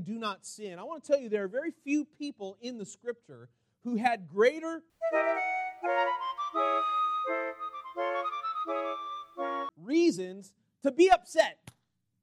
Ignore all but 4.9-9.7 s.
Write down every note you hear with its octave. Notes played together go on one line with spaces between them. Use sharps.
E5
E4 G4 A#4 D#5
E5
F#5
F4 A#4 C#5 G#5
A#5
B5
C6
D6
E4 G#4 C#5 D#6
E4 A4 C5
D#6
D6
C6
F4 A4 C#5 C6
C#6
D#6
D6
E6
D#6
E4 G#4 C#5 D6
D#6
D6
C#4 F4 A#4 C#5 C#6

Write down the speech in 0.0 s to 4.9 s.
do not sin. I want to tell you, there are very few people in the scripture who had greater